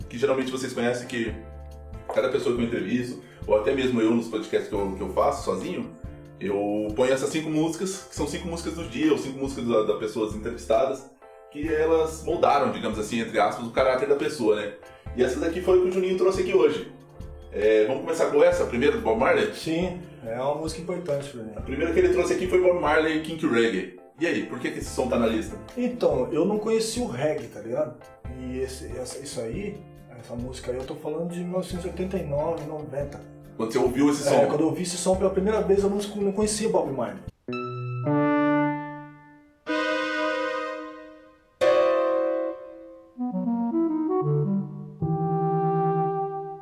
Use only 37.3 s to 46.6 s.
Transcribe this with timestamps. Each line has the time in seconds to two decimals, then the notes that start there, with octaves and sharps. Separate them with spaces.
37.48 B2 E6
38.06 D3 D4
39.67 D#4 B4 C5 D#5
41.61 E4 F#4 C5 D5 D#5
43.18 B3
43.33 F#3
43.46 A#3
43.73 E4
43.89 D#4
44.09 F#4
44.23 D3
44.45 G3
45.02 D#3 E3 G4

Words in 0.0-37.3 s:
que geralmente vocês conhecem que cada pessoa que eu entrevisto, ou até mesmo eu nos podcasts que eu, que eu faço sozinho, eu ponho essas cinco músicas, que são cinco músicas do dia, ou cinco músicas da, da pessoas entrevistadas, que elas moldaram, digamos assim, entre aspas, o caráter da pessoa, né? E essa daqui foi o que o Juninho trouxe aqui hoje. É, vamos começar com essa, a primeira do Bob Marley? Sim, é uma música importante pra mim. A primeira que ele trouxe aqui foi Bob Marley e Kink Reggae. E aí, por que, que esse som tá na lista? Então, eu não conheci o reggae, tá ligado? E esse, essa- isso aí, essa música aí, eu tô falando de 1989, 90. Quando você ouviu esse som? É, quando eu ouvi esse som pela primeira vez, eu não, conhecia Bob Marley.